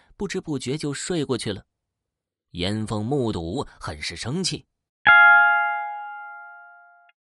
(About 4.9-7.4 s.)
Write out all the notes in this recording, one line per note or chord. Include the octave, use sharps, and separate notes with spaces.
F5 G#5